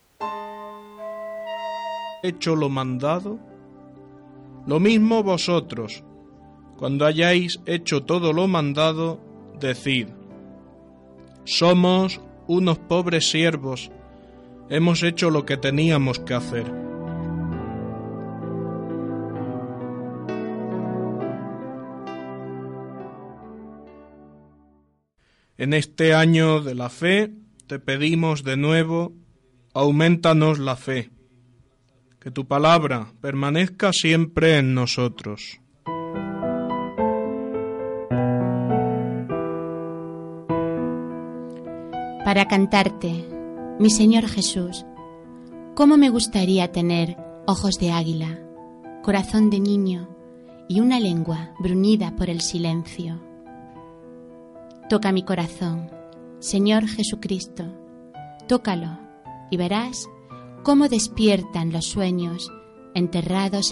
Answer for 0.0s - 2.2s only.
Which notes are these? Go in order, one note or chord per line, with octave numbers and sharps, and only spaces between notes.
G#3 D#5 A5 C6
E5
A#5